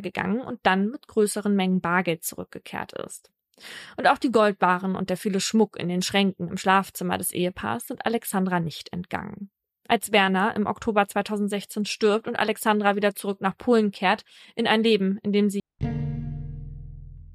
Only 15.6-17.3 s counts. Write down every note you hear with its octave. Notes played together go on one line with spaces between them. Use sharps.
E1 D3 A#3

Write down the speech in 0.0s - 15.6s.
gegangen und dann mit größeren Mengen Bargeld zurückgekehrt ist. Und auch die Goldbarren und der viele Schmuck in den Schränken im Schlafzimmer des Ehepaars sind Alexandra nicht entgangen. Als Werner im Oktober 2016 stirbt und Alexandra wieder zurück nach Polen kehrt, in ein Leben, in dem sie